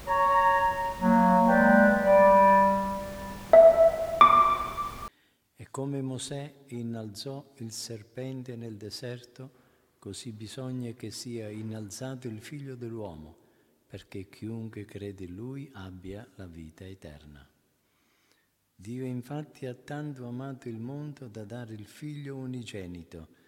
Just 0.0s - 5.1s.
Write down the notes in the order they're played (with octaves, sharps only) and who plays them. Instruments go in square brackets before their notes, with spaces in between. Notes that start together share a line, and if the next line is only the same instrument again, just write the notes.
[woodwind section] C#5 A#5
F#3 A#3
G#3 A#3 B4 D5 G5
G3 D5
[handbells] E5
D6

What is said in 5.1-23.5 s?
E come Mosè innalzò il serpente nel deserto, così bisogna che sia innalzato il figlio dell'uomo, perché chiunque crede in lui abbia la vita eterna. Dio infatti ha tanto amato il mondo da dare il figlio unigenito,